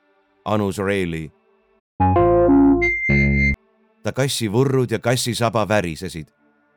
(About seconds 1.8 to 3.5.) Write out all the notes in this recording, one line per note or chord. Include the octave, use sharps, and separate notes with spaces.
F#2 G#5
A1 F4 C5
C#4
C7
C#2